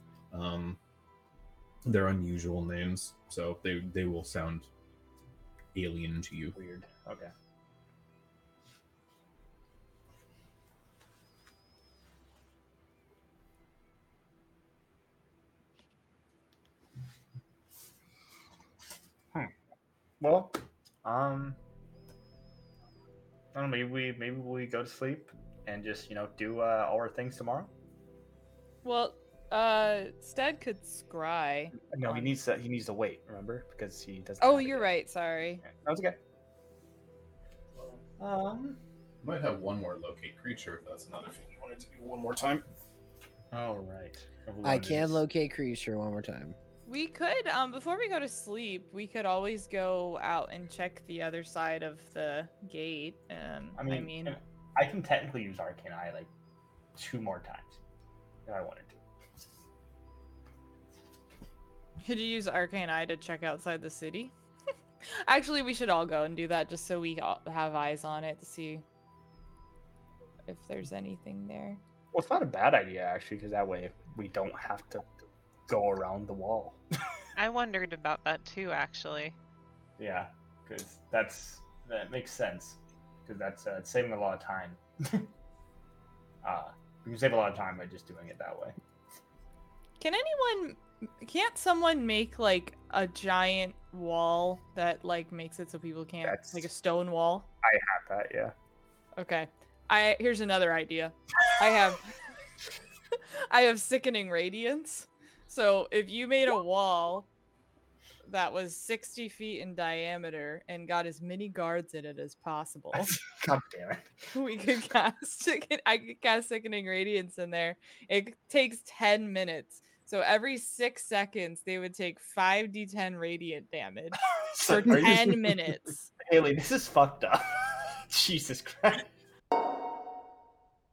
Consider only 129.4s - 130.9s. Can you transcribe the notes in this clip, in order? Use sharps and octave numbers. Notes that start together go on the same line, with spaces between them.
F#5 A#5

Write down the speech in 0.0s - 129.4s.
Um, they're unusual names, so they they will sound alien to you. Weird. Okay. Hmm. Well, um, I don't know. Maybe we maybe we go to sleep and just you know do uh, all our things tomorrow. Well, uh, Stead could scry. No, he needs to he needs to wait. Remember, because he doesn't. Oh, you're right. Sorry. Okay, That was okay. Um. Might have one more locate creature if that's another thing you wanted to do one more time. All right. I can locate creature one more time. We could, um, before we go to sleep, we could always go out and check the other side of the gate. Um, I mean, I mean, I can technically use Arcane Eye like two more times if I wanted to. could you use Arcane Eye to check outside the city? Actually, we should all go and do that just so we have eyes on it to see if there's anything there. Well, it's not a bad idea actually, because that way we don't have to go around the wall. I wondered about that too, actually. Yeah, because that's that makes sense. Because that's uh, saving a lot of time. uh, you can save a lot of time by just doing it that way. Can anyone? Can't someone make like a giant wall that like makes it so people can't That's- like a stone wall? I have that, yeah. Okay. I here's another idea. I have I have sickening radiance. So if you made a wall that was 60 feet in diameter and got as many guards in it as possible, God damn it. we could cast I could cast sickening radiance in there. It takes 10 minutes. So every six seconds they would take 5d10 radiant damage for Are you- 10 minutes. Haley, this is fucked up. Jesus Christ.